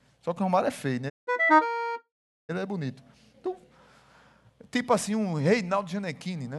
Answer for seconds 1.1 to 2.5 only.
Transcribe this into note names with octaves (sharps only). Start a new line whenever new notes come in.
B4
E5
D#4
A#4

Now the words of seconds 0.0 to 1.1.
Só que o Romário é feio, né?